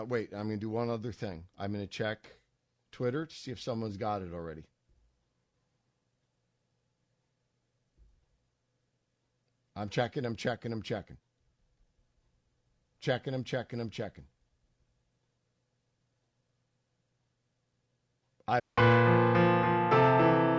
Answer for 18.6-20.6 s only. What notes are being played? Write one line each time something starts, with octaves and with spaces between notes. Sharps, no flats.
A#2 B4
F3
F3
F3
C3 A4
E3